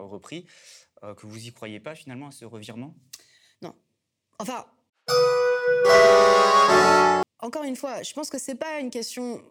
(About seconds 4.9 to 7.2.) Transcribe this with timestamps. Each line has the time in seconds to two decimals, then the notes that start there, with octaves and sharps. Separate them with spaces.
5.09 B4 F#5 D6 D#6
5.85 G3 G#3 G4 C#5 E5
6.69 F#2 D3 C#4 A4 G#5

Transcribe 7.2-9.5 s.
encore une fois, je pense que c'est pas une question.